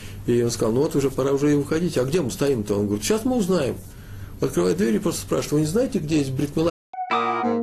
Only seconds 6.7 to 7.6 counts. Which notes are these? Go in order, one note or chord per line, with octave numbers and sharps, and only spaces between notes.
F#5
A#2 E4 A#4 D6 D#6
G#2 A#3